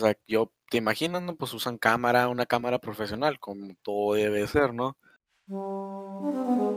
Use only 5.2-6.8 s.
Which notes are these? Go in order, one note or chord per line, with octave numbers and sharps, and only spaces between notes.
G3
D4
C4
B3
G#3